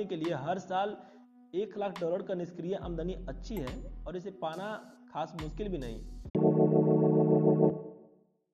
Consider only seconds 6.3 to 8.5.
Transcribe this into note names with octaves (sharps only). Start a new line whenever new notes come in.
D#3 F#3 A3